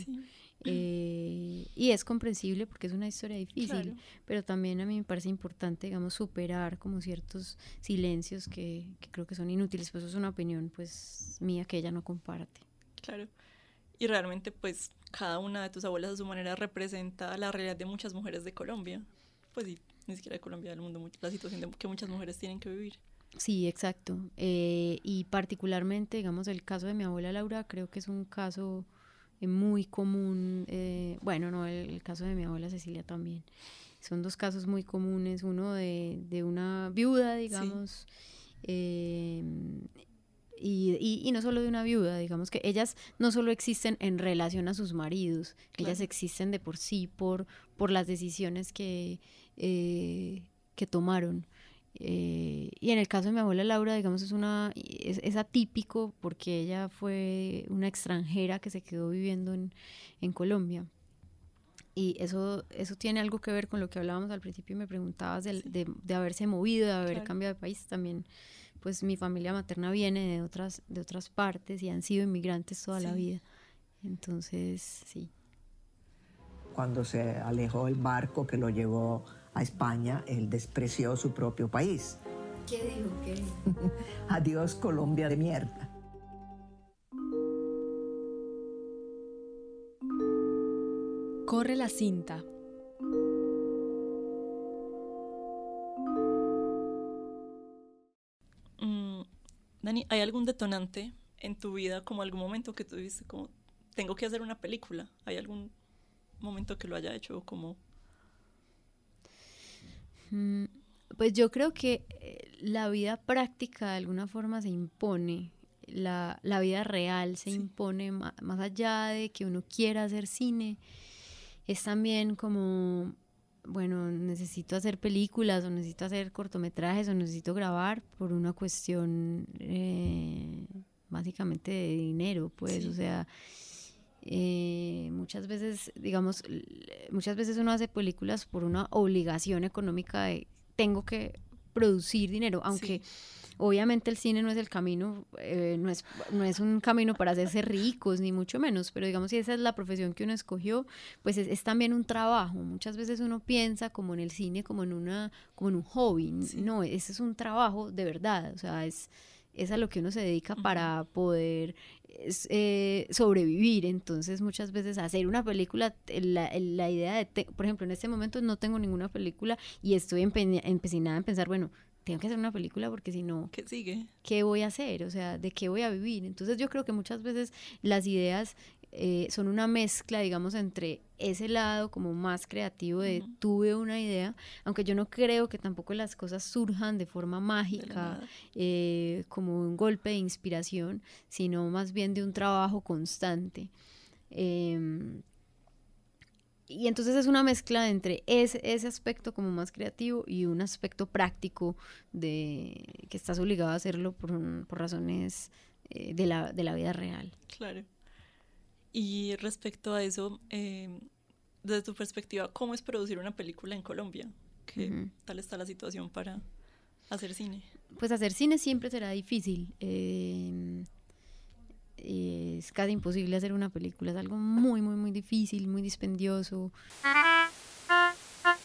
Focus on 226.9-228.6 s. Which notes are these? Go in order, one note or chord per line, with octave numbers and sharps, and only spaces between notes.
C#4
D4
E4
F4
F4